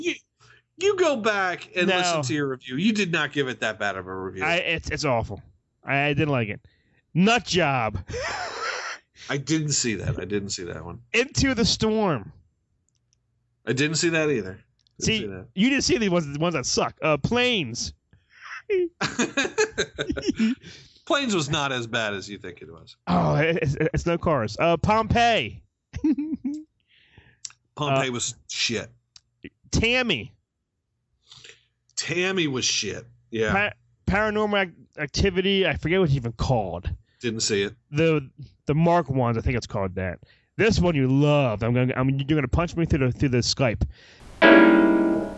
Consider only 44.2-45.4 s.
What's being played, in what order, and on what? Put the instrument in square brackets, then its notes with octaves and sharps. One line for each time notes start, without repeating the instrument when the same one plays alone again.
[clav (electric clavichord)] G3 G#3 A#3 C#4 D#4 E4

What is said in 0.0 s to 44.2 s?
You you go back and No. listen to your review. You did not give it that bad of a review. i it's it's awful i, I didn't like it nut job I didn't see that. I didn't see that one. into the storm I didn't see that either. Didn't see, that. you didn't see the ones the ones that suck uh planes Planes was not as bad as you think it was. oh it's, it's no cars uh pompeii Pompeii Uh, was shit. tammy Tammy was shit. Yeah. Pa- paranormal Ac- activity i forget what it's even called Didn't see it. the the Mark ones. I think it's called that. This one you love. I'm gonna. I mean, you're gonna punch me through the through the Skype.